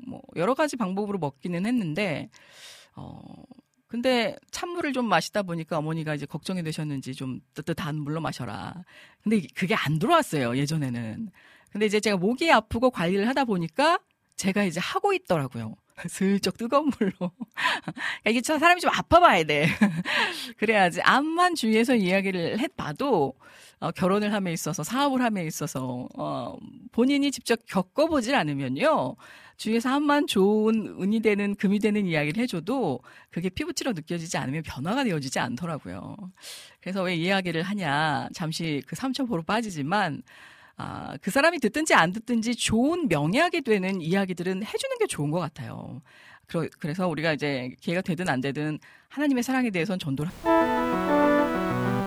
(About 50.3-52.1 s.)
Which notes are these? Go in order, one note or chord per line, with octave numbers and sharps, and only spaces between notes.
E4 A4
B3
E4
F#3
D4 A4
B3
E4
F#3
B2
G3